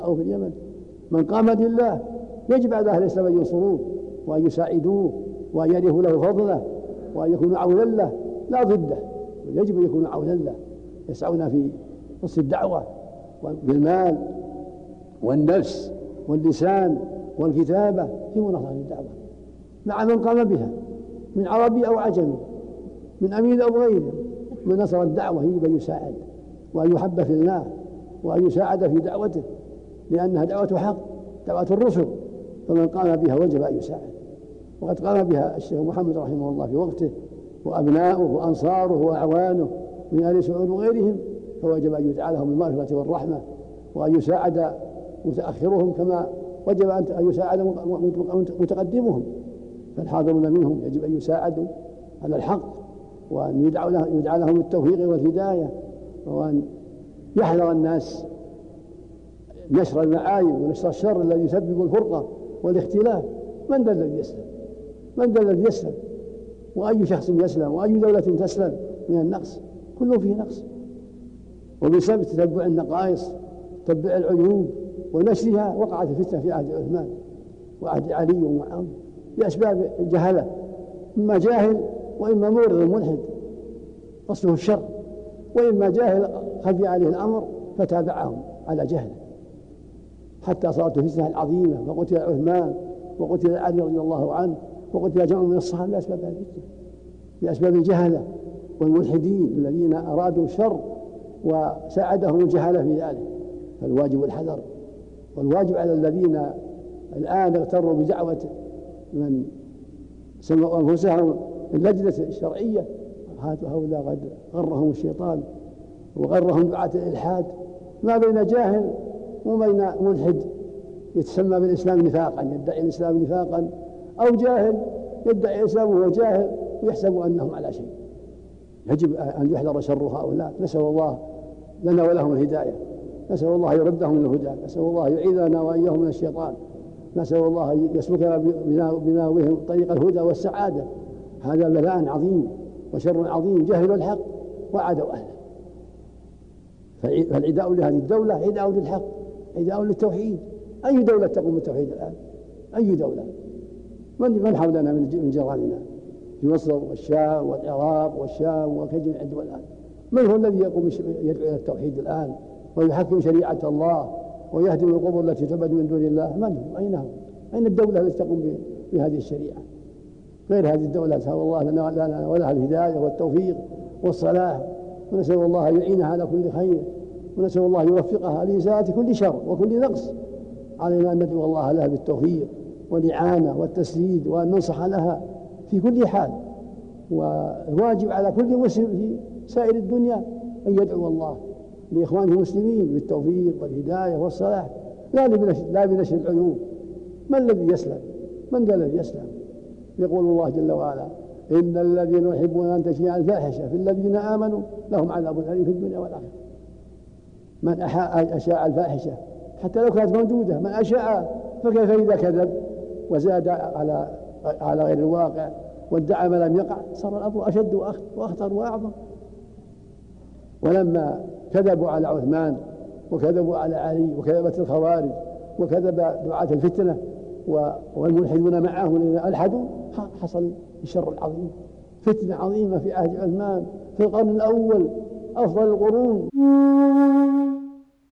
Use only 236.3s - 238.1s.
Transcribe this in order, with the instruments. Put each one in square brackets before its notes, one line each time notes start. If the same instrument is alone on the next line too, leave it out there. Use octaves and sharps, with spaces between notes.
[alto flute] C#4